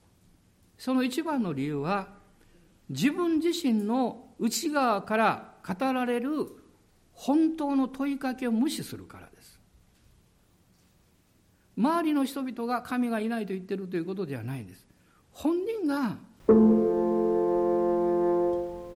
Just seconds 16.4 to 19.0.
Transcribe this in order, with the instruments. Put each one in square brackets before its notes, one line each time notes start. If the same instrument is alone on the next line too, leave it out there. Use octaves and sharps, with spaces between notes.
[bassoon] F3 [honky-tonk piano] A3